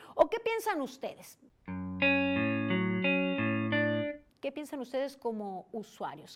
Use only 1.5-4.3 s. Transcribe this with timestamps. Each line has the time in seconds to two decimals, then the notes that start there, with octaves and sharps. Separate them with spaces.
1.68 F#2
2.02 C#4
2.36 A2
2.70 F#3
3.04 C#4
3.38 A2
3.72 D4